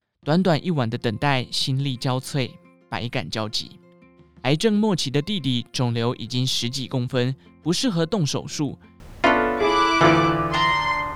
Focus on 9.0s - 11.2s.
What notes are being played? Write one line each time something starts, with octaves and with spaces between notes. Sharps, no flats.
B3 C#4 D4 F4 A4 E5
E4 G#4 D6 F#6
D2 A2 E3 F4 A4 D5
D4 A#5 C6